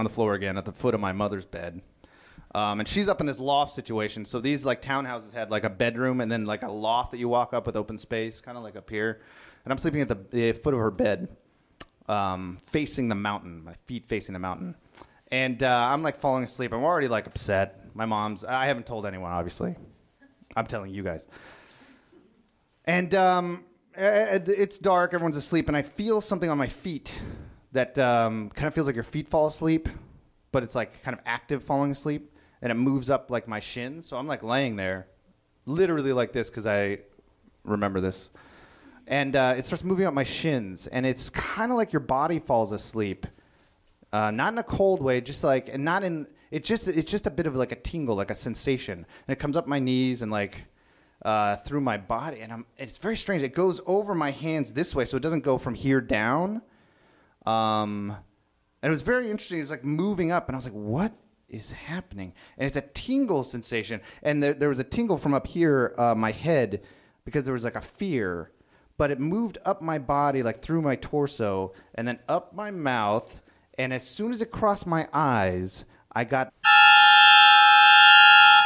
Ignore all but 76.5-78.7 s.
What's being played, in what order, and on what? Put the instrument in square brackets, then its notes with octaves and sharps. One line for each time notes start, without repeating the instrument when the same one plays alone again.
[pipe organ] G#5 A5 E6 F6 G6